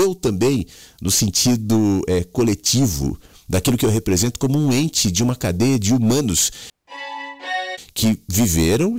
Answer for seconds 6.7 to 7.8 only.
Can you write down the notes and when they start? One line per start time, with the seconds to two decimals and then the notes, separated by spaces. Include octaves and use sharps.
6.89 C#4 A5 B5
7.41 F#4 C#5 F#5 A#6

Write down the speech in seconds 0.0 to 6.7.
eu também, no sentido é, coletivo, daquilo que eu represento como um ente de uma cadeia de humanos